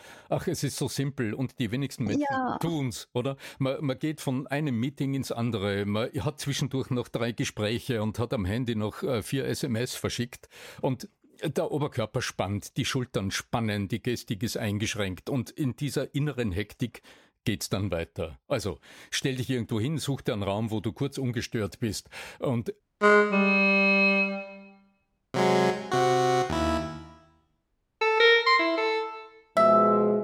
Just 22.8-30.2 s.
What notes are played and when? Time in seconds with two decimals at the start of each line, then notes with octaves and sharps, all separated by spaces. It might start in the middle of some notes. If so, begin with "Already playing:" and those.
23.02 G#3
23.32 G3
25.34 C3 F#3 G#3
25.92 C3 F#4
26.50 D#2 E4
28.01 A4
28.20 A#4
28.46 C6
28.59 E4
28.77 A4
29.57 B2 F3 G#3 E5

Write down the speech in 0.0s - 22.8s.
ach, es ist so simpel und die wenigsten Menschen ja. tun's, oder? Man, man geht von einem Meeting ins andere. Man hat zwischendurch noch drei Gespräche und hat am Handy noch äh, vier SMS verschickt und der Oberkörper spannt, die Schultern spannen, die Gestik ist eingeschränkt und in dieser inneren Hektik geht's dann weiter. Also stell dich irgendwo hin, such dir einen Raum, wo du kurz ungestört bist und